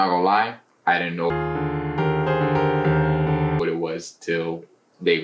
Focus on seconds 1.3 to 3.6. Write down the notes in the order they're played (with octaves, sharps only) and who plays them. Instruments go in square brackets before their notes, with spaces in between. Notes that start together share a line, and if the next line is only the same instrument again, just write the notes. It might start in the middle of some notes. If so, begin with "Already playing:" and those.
Already playing: [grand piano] D#2 F4 G#4
D3
D#2 G4 A#4
G#4 C5
D3
G4 A#4
D#2 G4
D3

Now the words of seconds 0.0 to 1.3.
not gonna lie, I didn't know